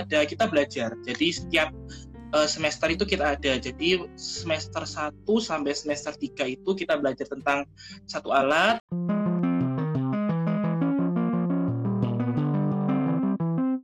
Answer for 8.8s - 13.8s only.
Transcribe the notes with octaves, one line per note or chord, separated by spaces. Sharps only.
F3
G#3
F3
C4
C3
D#3
C3
G#3
E3
G#3
E3
C#4
F3
A#3
F3
C#4
A#2
G3
A#2
B3
D3
G3
D3
C4
E3
G3
E3
C4